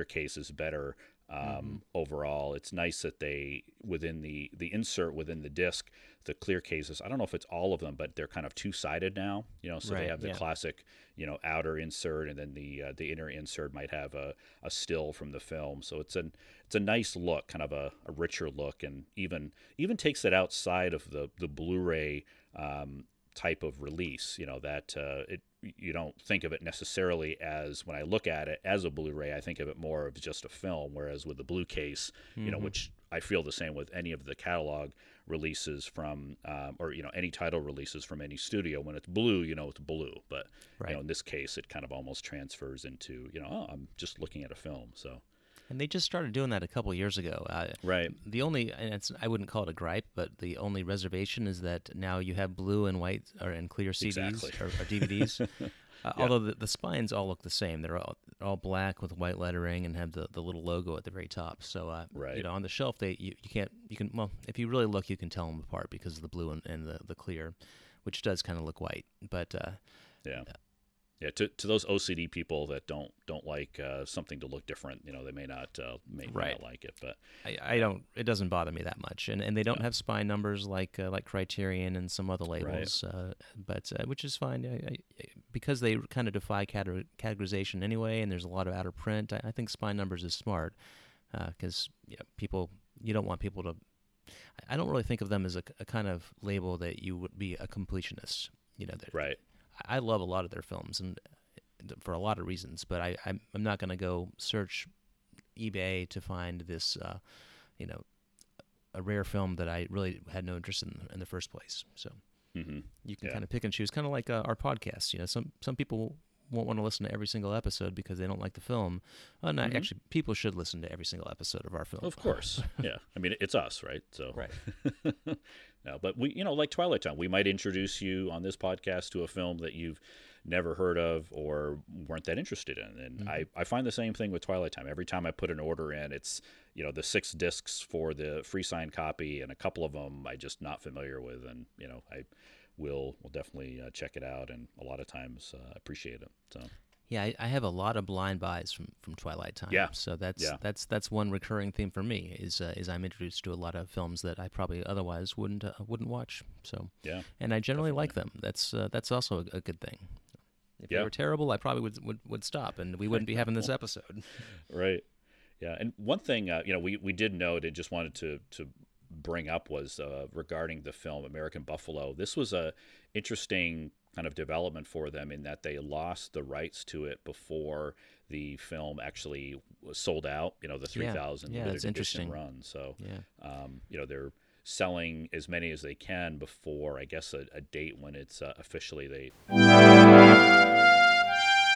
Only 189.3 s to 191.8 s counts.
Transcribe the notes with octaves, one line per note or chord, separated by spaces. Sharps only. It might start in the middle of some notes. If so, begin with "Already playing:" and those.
A2 G3 B3 E4 G5
F5
F5
G5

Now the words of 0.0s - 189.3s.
cases better um, overall. It's nice that they within the the insert within the disc the clear cases. I don't know if it's all of them, but they're kind of two sided now. You know, so they have the yeah. classic you know outer insert, and then the uh, the inner insert might have a, a still from the film. So it's an it's a nice look, kind of a, a richer look, and even even takes it outside of the the Blu-ray um, type of release. You know that uh, it you don't think of it necessarily as when I look at it as a Blu-ray. I think of it more of just a film. Whereas with the blue case, you know, which I feel the same with any of the catalog releases from, um, or you know, any title releases from any studio. When it's blue, you know, it's blue. But Right. you know, in this case, it kind of almost transfers into, you know, oh, I'm just looking at a film. So And they just started doing that a couple years ago. Uh, Right. The only, and it's, I wouldn't call it a gripe, but the only reservation is that now you have blue and white or and clear CDs Exactly. or, or DVDs. Uh, Although the, the spines all look the same, they're all all black with white lettering and have the, the little logo at the very top. So, uh, Right. you know, on the shelf, they you, you can't you can well if you really look, you can tell them apart because of the blue and, and the the clear, which does kind of look white. But uh, yeah. Yeah, to, to those OCD people that don't don't like uh, something to look different, you know, they may not uh, may, may Right. not like it, but I, I don't. It doesn't bother me that much, and and they don't have spine numbers like uh, like Criterion and some other labels, uh, but uh, which is fine I, I, because they kind of defy cate- categorization anyway, and there's a lot of outer print. I, think spine numbers is smart because you know, people you don't want people to. I- I don't really think of them as a, a kind of label that you would be a completionist. You know, right. I love a lot of their films and for a lot of reasons, but I, I'm, I'm not going to go search eBay to find this, uh, you know, a rare film that I really had no interest in in the first place. So hmm you can Yeah. kind of pick and choose, kind of like uh, our podcast. You know, some some people won't want to listen to every single episode because they don't like the film. Uh, well, no, mm-hmm. actually, people should listen to every single episode of our film. Of course, yeah. I mean, it's us, right? So Right. no, but we, you know, like Twilight Time, we might introduce you on this podcast to a film that you've never heard of or weren't that interested in. And I, mm-hmm. I find the same thing with Twilight Time. Every time I put an order in, it's you know the six discs for the free signed copy, and a couple of them I just not familiar with, and you know I will will definitely uh, check it out, and a lot of times uh, appreciate it. So Yeah, I, I have a lot of blind buys from, from Twilight Time. Yeah. so that's Yeah. that's that's one recurring theme for me is uh, is I'm introduced to a lot of films that I probably otherwise wouldn't uh, wouldn't watch. So yeah, and I generally like them. That's uh, that's also a, a good thing. If Yeah. they were terrible, I probably would, would would stop, and we wouldn't be having this episode. Right. Yeah. And one thing, uh, you know, we, we did note and just wanted to, to bring up was uh, regarding the film American Buffalo. This was a interesting kind of development for them in that they lost the rights to it before the film actually was sold out. You know, the three thousand yeah, yeah, limited edition interesting. run. So, Yeah. um, you know, they're selling as many as they can before, I guess, a, a date when it's uh, officially they